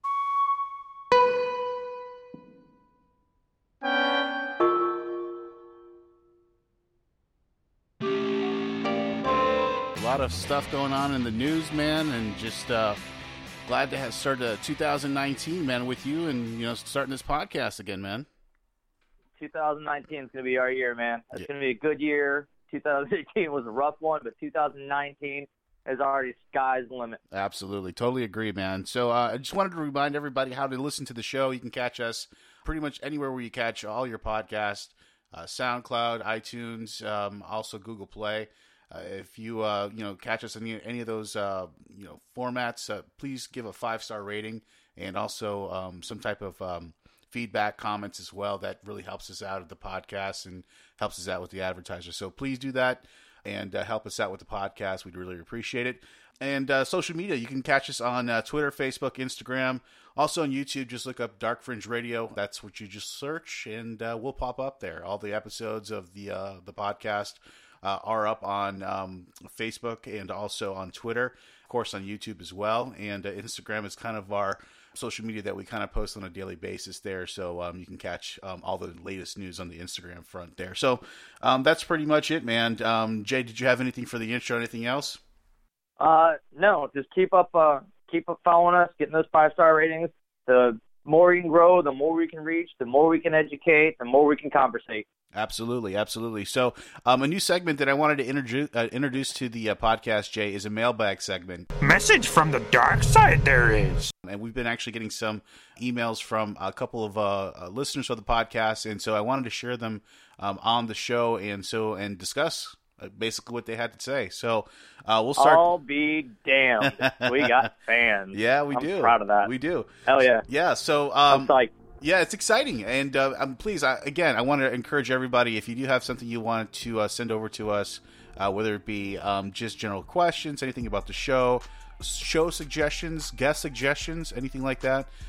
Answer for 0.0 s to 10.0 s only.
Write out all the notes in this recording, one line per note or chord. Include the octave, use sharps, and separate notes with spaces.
C#6
B4
B3 C#4 D4 G5
F4 A#4 D#5 A5 C#6
A3 C#4 G4 D6
F#5
A#3 G4 D5
D2 D3 C4 B4 D5 C6
B5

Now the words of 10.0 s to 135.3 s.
A lot of stuff going on in the news, man, and just uh, glad to have started 2019, man, with you, and you know, starting this podcast again, man. 2019 is going to be our year, man. It's Yeah. going to be a good year. 2018 was a rough one, but 2019 is already sky's limit. Absolutely, totally agree, man. So uh, I just wanted to remind everybody how to listen to the show. You can catch us pretty much anywhere where you catch all your podcasts: uh, SoundCloud, iTunes, um, also Google Play. Uh, if you uh, you know catch us in any, any of those uh, you know formats, uh, please give a five star rating and also um, some type of um, feedback, comments as well. That really helps us out at the podcast and helps us out with the advertiser. So please do that and uh, help us out with the podcast. We'd really appreciate it. And uh, social media, you can catch us on Twitter, Facebook, Instagram, also on YouTube. Just look up Dark Fringe Radio. That's what you just search, and we'll pop up there. All the episodes of the the podcast uh, are up on um, Facebook and also on Twitter, of course, on YouTube as well. And uh, Instagram is kind of our social media that we kind of post on a daily basis there. So um, you can catch um, all the latest news on the Instagram front there. So um, that's pretty much it, man. Um, Jay, did you have anything for the intro? Anything else? Uh, no, just keep up, uh, keep up following us, getting those five star ratings. The more we can grow, the more we can reach, the more we can educate, the more we can conversate. Absolutely, absolutely. So, um, a new segment that I wanted to introduce uh, introduce to the uh, podcast, Jay, is a mailbag segment, Message from the dark side there is. and we've been actually getting some emails from a couple of uh, uh, listeners of the podcast, and so I wanted to share them um, on the show, and so and discuss uh, basically what they had to say. So, uh, we'll start. I'll be damned. we got fans. yeah, we I'm do. proud of that. We do. Hell yeah. Yeah. So, I'm um, psyched. Yeah, it's exciting, and uh, um, please, I, again, I want to encourage everybody. If you do have something you want to uh, send over to us, uh, whether it be um, just general questions, anything about the show, show suggestions, guest suggestions, anything like that,